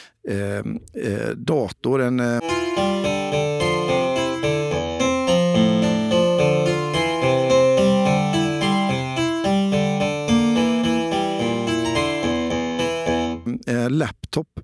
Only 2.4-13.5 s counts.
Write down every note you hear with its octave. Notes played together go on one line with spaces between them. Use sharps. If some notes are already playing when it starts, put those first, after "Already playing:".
Already playing: E3
F4
G3
D3
D3
F3 C6
C3
E4
D3
E2
C4
F3 A#5
A2
D4
F3
D3
F4
E3 C6
C3
C4
G3
D3
E4
G3 C6
C3
E4
G3
D3
D3
A#3 D6
E3
E3
G3
A#2
E4
A#5
D3 C6
E2
E2
E3
E2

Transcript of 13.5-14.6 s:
eh, laptop.